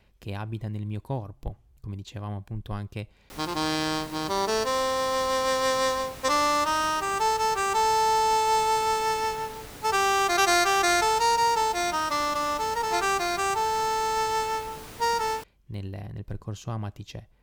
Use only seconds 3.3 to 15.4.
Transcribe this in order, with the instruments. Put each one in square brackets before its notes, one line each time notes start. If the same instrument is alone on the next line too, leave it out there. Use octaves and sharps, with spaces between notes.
[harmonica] D#3
F3
D#3
D#3
G3
A3
C4
C4
D4
D#4
G4
A4
A4
G4
A4
A4
G4
F4
G4
F4
G4
F4
A4
A#4
A#4
A4
F4
D#4
D4
D4
A4
A#4
A4
F4
G4
F4
G4
A4
A#4
A4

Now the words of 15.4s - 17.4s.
nel, nel percorso Amati,